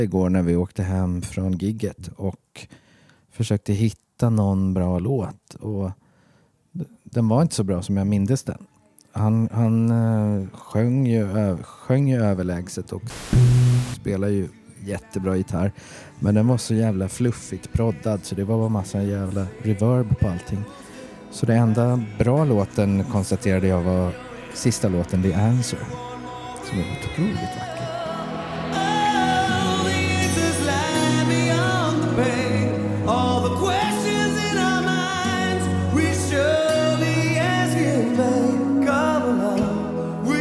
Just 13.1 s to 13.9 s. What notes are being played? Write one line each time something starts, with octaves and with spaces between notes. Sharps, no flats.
B2